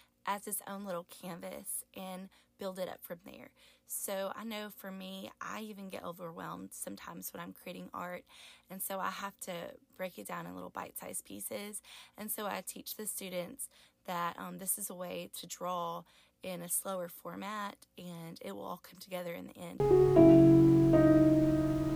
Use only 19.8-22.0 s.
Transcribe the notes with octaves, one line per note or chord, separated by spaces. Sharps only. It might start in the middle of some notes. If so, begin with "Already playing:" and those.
Already playing: C#3 G#4
F#4
C#3 F#3 E4
D#4